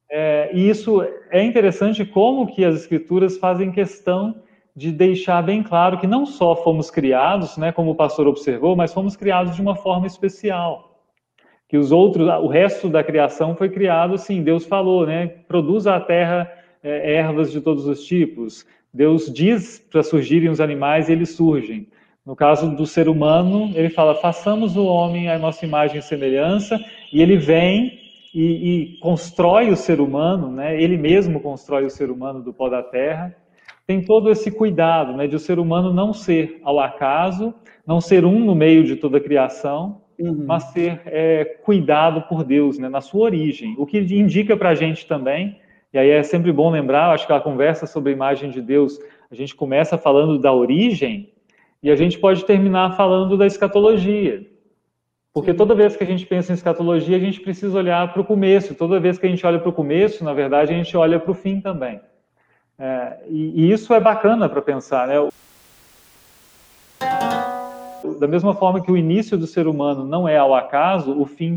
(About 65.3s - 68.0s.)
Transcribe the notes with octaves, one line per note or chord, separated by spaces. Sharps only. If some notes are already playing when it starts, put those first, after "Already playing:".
C4
F#3
A#3
B3